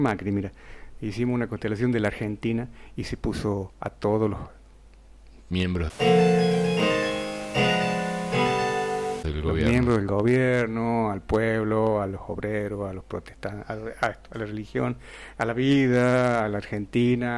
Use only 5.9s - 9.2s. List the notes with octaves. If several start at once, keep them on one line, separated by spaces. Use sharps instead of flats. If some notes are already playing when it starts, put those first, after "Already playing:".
D3 F3 A#3 A#5
A5
G#5
G5
G#5
D#3 G#3 C4 A#5
A5
G#5
F3 G#3 B3 D4 A#5
A5
A#5
A5
D3 G3 B3 G#5
A5
A5